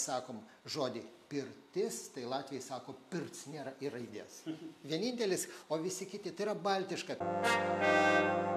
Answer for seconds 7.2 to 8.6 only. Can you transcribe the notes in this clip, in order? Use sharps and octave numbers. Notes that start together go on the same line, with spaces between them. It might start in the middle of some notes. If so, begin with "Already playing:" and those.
Already playing: G2 F3
A#3
D#4 G4